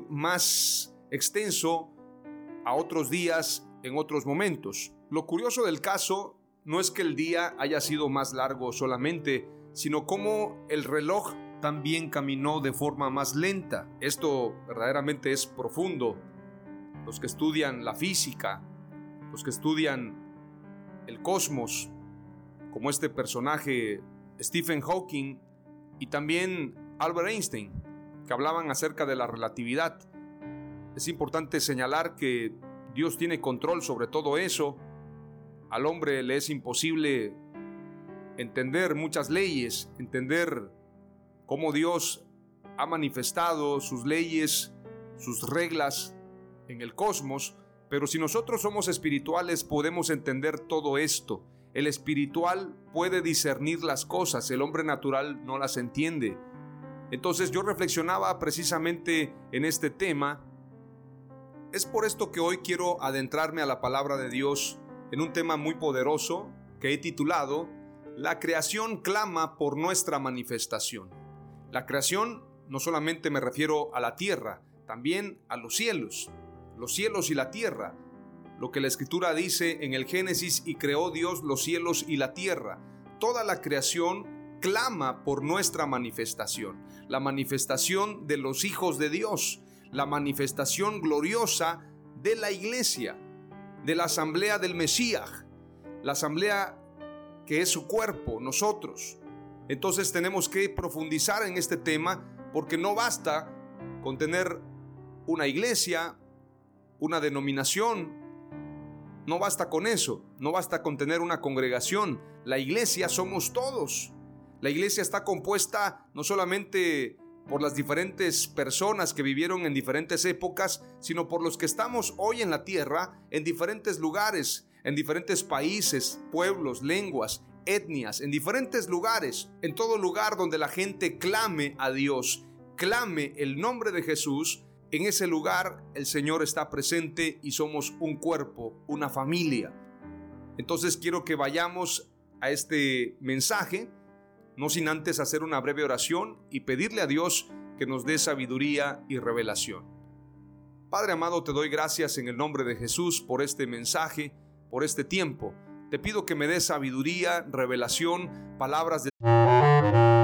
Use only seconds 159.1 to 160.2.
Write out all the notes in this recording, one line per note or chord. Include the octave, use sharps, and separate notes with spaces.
A#2
B2
D3
G#2
A#2